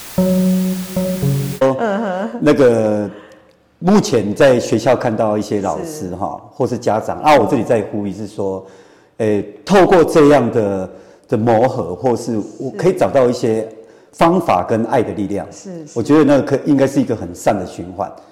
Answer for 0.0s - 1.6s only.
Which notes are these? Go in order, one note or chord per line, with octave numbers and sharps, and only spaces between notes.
F#3
F#3
C#3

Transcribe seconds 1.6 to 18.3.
嗯哼，那个。目前在学校看到一些老师哈，或是家长啊，我这里在呼吁是说，诶，透过这样的的磨合，或是我可以找到一些方法跟爱的力量，是，我觉得那可应该是一个很善的循环。